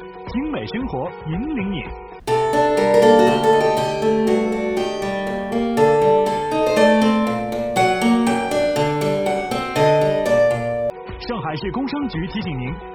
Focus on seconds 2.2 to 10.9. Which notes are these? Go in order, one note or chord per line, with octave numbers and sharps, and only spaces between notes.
C3 A4
D4
G3 A#4
A#4
A#3 A4
F#4
D2 G4
A4
D#4
G4
D3 G4
A3
G2 F#4
D4
D#3 G4
G3
D#2
A#3
D3 A4
G3
D3 A4
D#4
C5
A3 D5
C4
A#2
A#2
F#3 F#5
A#3
F#2 G5
D4
D3
G3
F#2 F#5
C4
D3 D#5
G3
A#2 D5
A#2